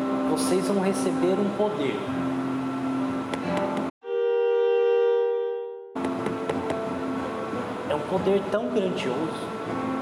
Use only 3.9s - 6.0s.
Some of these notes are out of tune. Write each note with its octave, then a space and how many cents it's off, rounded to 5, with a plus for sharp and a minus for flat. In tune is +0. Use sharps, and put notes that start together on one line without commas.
G4 +0 A#4 +25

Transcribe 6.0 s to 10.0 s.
É um poder tão grandioso